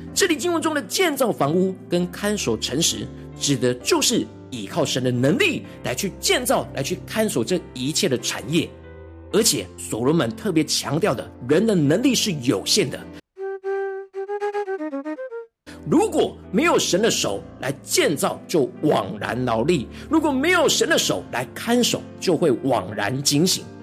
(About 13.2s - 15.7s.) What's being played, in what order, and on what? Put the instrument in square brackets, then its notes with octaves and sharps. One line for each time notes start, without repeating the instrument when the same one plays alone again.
[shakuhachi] G4
G4
G4
G#4
G#4
G#4
G4
D#4
C#4
D#4
C5
A#4